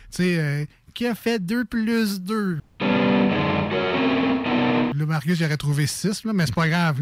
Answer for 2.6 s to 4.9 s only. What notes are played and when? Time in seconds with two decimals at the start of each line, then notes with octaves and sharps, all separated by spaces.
2.81 G3 B3 C#4 D4
3.30 F#2 D3 G#3 D4 D#4
3.71 F#4 A#4 B4 C#5
3.93 A3 C4 C#4 A#4
4.46 B3 D4 D#4 F4 A#4